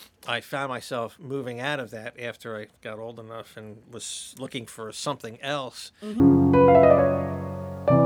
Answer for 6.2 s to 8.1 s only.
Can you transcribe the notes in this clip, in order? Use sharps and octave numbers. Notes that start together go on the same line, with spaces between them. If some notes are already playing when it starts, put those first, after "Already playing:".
Already playing: F#2 C#3 F3
B4
F5
E5
D#5
D5
C#5
C3 E3 D5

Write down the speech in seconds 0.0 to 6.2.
I found myself moving out of that after I got old enough and was looking for something else, Mm-hmm.